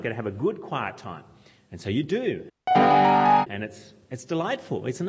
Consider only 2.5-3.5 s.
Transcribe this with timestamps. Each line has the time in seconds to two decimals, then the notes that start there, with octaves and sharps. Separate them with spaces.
2.67 F#5
2.75 D3 G3 B3 F5 G5
2.90 F#5 G#5
3.05 A#5
3.15 A5
3.26 G#5